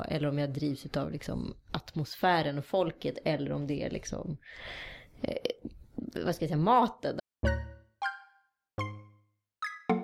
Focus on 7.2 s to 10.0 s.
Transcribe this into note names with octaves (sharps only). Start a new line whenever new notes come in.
D2 A2 C#5 A#5 F#6 A#6
G5 C6 F6 G6
G#2 C6 C7
D#6 G#6 B6
F#3 A#3 F4 A4 F5 F#5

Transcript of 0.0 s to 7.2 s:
Eller om jag drivs utav liksom atmosfären och folket eller om det är liksom eh, vad ska jag säga, maten.